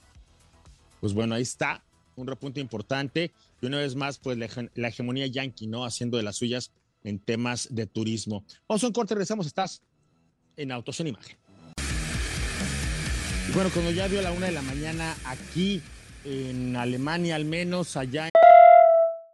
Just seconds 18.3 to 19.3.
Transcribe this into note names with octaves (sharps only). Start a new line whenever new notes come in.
E5
F5
E5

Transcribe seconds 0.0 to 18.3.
Pues bueno, ahí está un repunte importante y una vez más, pues la, la hegemonía yankee, ¿no? Haciendo de las suyas en temas de turismo. Vamos a un corte, regresamos, estás en Autos en Imagen. Bueno, cuando ya dio la una de la mañana aquí en Alemania, al menos allá